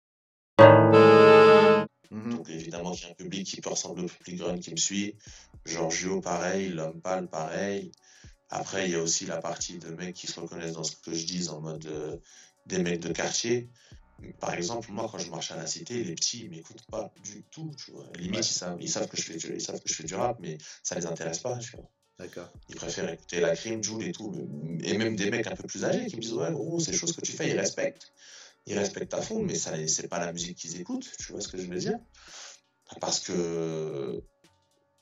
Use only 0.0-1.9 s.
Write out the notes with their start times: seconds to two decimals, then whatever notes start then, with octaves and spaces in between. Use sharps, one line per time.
0.59 A2 D#3 E3 C#5 D5
0.93 G#3 A4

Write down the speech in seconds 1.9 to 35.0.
Mm-hmm. Donc évidemment, a un public qui peut ressembler au public Grunt qui me suit. Giorgio, pareil. L'homme pâle, pareil. Après, il y a aussi la partie de mecs qui se reconnaissent dans ce que je dis en mode euh, des mecs de quartier. Par exemple, moi, quand je marche à la cité, les petits, ils m'écoutent pas du tout, tu vois. Limite, ils, savent, ils, savent, que je fais du, ils savent que je fais du rap, mais ça les intéresse pas, tu vois. D'accord. Ils préfèrent écouter la crime, Joule et tout. Et même des mecs un peu plus âgés qui me disent, ouais, gros, ces choses que tu fais, ils respectent. Ils respectent à fond, mais ça, c'est pas la musique qu'ils écoutent, tu vois ce que je veux dire? Parce que